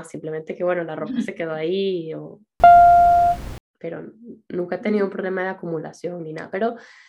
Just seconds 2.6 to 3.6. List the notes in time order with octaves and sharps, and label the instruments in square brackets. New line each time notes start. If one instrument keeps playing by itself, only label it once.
[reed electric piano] F5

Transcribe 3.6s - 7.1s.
pero nunca he tenido un problema de acumulación ni nada, pero